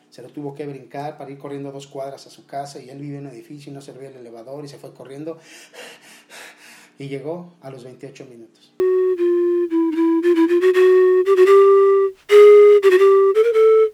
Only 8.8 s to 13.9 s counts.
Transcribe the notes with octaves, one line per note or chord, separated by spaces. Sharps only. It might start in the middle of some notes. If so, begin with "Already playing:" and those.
Already playing: F#4
F4
E4
D#4
E4
F4
E4
F4
F#4
F#4
G4
F#4
G4
G#4
G4
F#4
G4
A4
A#4
A4